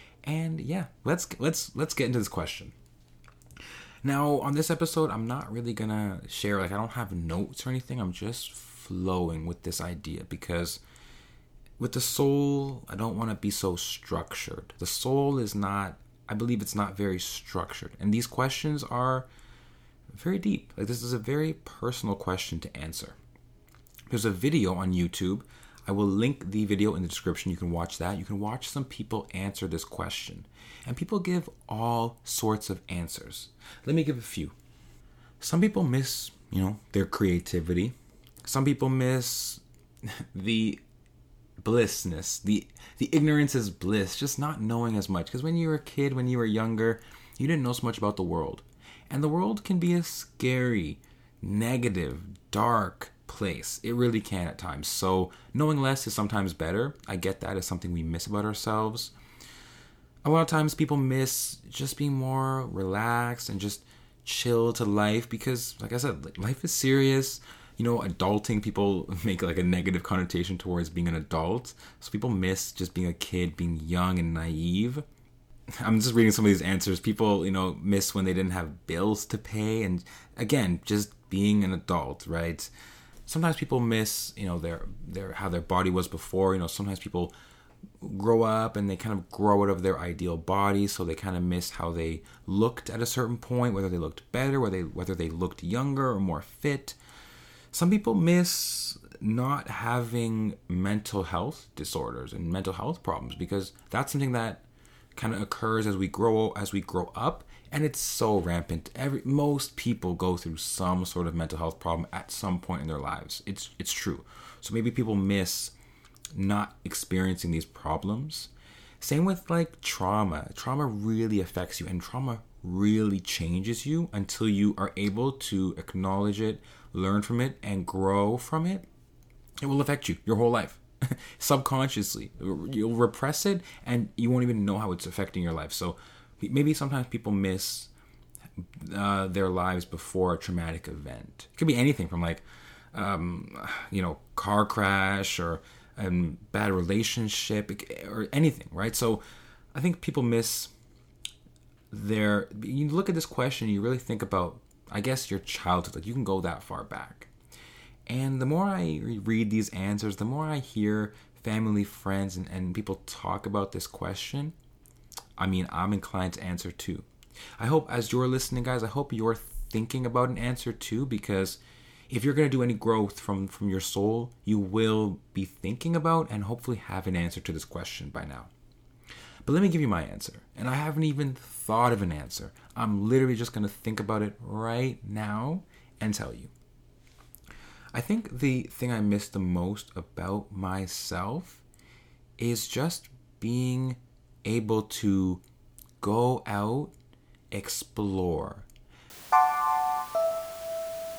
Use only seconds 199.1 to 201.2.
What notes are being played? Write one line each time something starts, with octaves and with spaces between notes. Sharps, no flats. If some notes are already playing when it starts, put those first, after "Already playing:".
F#5 A5 C6 D6
E5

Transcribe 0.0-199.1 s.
and yeah, let's let's let's get into this question. Now, on this episode, I'm not really gonna share like I don't have notes or anything. I'm just flowing with this idea because with the soul, I don't want to be so structured. The soul is not, I believe it's not very structured. And these questions are very deep. Like, this is a very personal question to answer. There's a video on YouTube. I will link the video in the description. You can watch that. You can watch some people answer this question. And people give all sorts of answers. Let me give a few. Some people miss, you know, their creativity. Some people miss the blissness. The the ignorance is bliss, just not knowing as much. Because when you were a kid, when you were younger, you didn't know so much about the world. And the world can be a scary, negative, dark place. It really can at times. So, knowing less is sometimes better. I get that as something we miss about ourselves. A lot of times people miss just being more relaxed and just chill to life because, like I said, life is serious. You know, adulting, people make like a negative connotation towards being an adult. So people miss just being a kid, being young and naive. I'm just reading some of these answers. People, you know, miss when they didn't have bills to pay. And again, just being an adult, right? Sometimes people miss, you know, their their how their body was before. You know, sometimes people grow up and they kind of grow out of their ideal body, so they kind of miss how they looked at a certain point, whether they looked better, whether they whether they looked younger or more fit. Some people miss not having mental health disorders and mental health problems because that's something that kind of occurs as we grow as we grow up and it's so rampant. Every most people go through some sort of mental health problem at some point in their lives. It's it's true. So maybe people miss not experiencing these problems. Same with like trauma. Trauma really affects you and trauma really changes you until you are able to acknowledge it learn from it and grow from it it will affect you your whole life subconsciously. You'll repress it and you won't even know how it's affecting your life. So maybe sometimes people miss uh, their lives before a traumatic event. It could be anything from like, um, you know, car crash or a um, bad relationship or anything, right? So I think people miss their. You look at this question, you really think about, I guess, your childhood. Like you can go that far back. And the more I read these answers, the more I hear family, friends, and, and people talk about this question, I mean, I'm inclined to answer too. I hope, as you're listening, guys, I hope you're thinking about an answer too, because if you're going to do any growth from, from your soul, you will be thinking about and hopefully have an answer to this question by now. But let me give you my answer. And I haven't even thought of an answer. I'm literally just going to think about it right now and tell you. I think the thing I miss the most about myself is just being able to go out, explore,